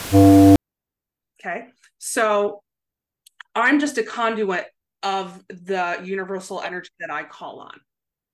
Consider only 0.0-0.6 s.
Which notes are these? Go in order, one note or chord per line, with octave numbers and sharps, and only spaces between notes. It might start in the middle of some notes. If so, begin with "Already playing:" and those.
G2